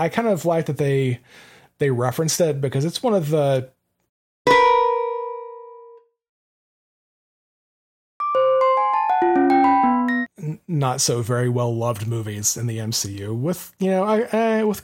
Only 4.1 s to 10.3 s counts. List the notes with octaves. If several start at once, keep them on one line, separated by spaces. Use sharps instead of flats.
A#4 B4
D6
C5
C6
G#5
A5
F#5
F4
C#4
G5
B5
B3
A#6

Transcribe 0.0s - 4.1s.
I kind of like that they they referenced it because it's one of the